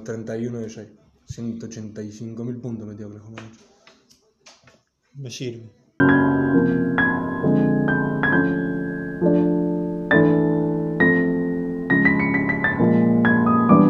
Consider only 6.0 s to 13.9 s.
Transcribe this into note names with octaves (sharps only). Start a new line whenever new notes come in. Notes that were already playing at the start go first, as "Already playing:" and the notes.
Already playing: C#3 F#3 A#3 F6 G6
G#6
C3 F3 A#3
G#6
D3 F3 G#3 C4
G6
G#6
F3 A3 C#4 G6
F3 A3 D4
E3 A3 D4 A6
F3 A3 C4 A#6
C#3 F3 G#3 A#6
B6
C#7
B6
B6
A6
A#2 F3 G#3
G#6
D#6
E3 G3 B3 D4 D6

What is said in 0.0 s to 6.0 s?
31 de Jay. 185 mil puntos metió Oklahoma. anoche. Me sirve.